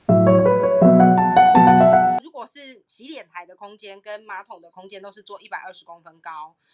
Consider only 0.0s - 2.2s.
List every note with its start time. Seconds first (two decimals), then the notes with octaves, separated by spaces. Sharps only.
0.08 A2 F#3 E5
0.27 C#5
0.39 C#5
0.46 B4
0.63 C#5
0.81 B2 F#3 E5
1.00 F#5
1.18 A5
1.37 F#5
1.54 B2 F#3 A5
1.67 F#5
1.80 E5
1.93 F#5